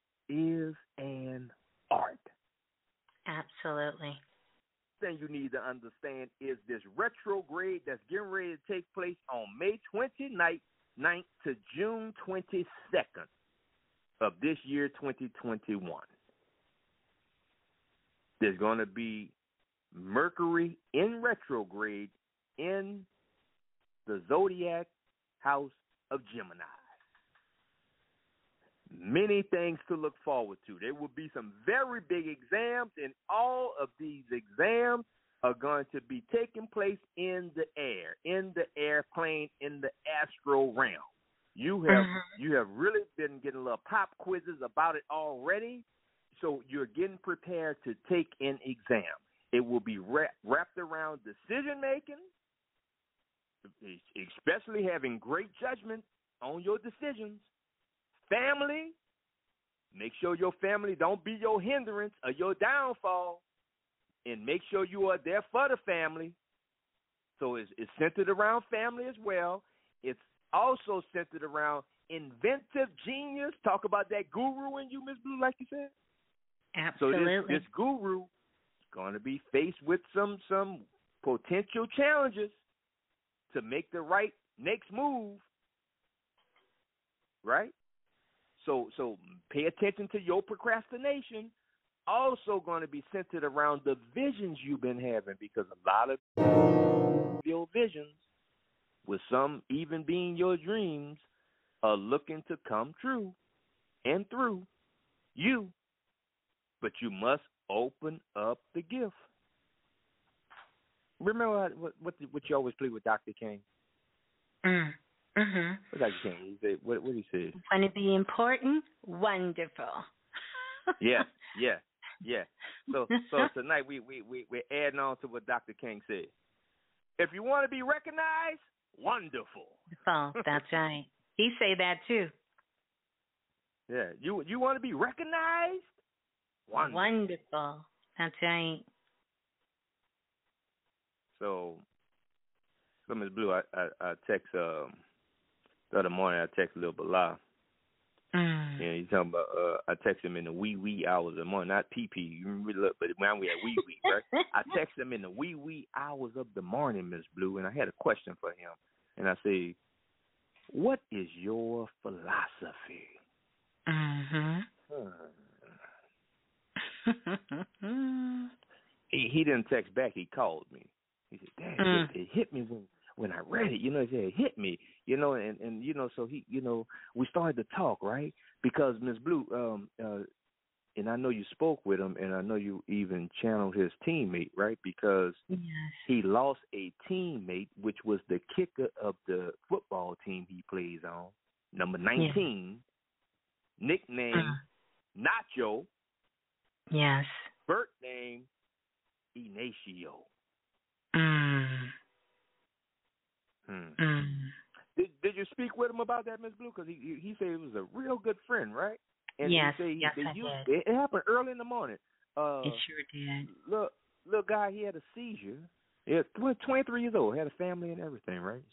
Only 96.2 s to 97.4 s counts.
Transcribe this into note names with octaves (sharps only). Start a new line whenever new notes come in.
B2 D3 F3 D4 D#4 A#4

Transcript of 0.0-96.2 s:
is an art Absolutely. thing you need to understand is this retrograde that's getting ready to take place on May 29th 9th to June 22nd of this year 2021. There's going to be Mercury in retrograde in the zodiac house of Gemini. Many things to look forward to. There will be some very big exams, and all of these exams are going to be taking place in the air, in the airplane, in the astral realm. You have Mhm. you have really been getting little pop quizzes about it already, so you're getting prepared to take an exam. It will be wrap, wrapped around decision making, especially having great judgment on your decisions, family, make sure your family don't be your hindrance or your downfall, and make sure you are there for the family. So it's, it's centered around family as well. It's also centered around inventive genius. Talk about that guru in you, Miss Blue, like you said. Absolutely. So this, this guru is going to be faced with some some potential challenges to make the right next move. Right? So so pay attention to your procrastination. Also going to be centered around the visions you've been having because a lot of